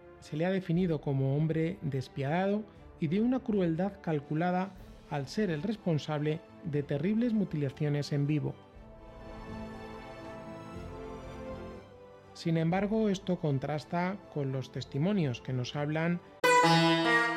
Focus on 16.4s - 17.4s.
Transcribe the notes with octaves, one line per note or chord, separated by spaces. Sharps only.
B4
E3
A#3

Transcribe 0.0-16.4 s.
se le ha definido como hombre despiadado y de una crueldad calculada al ser el responsable de terribles mutilaciones en vivo. Sin embargo, esto contrasta con los testimonios que nos hablan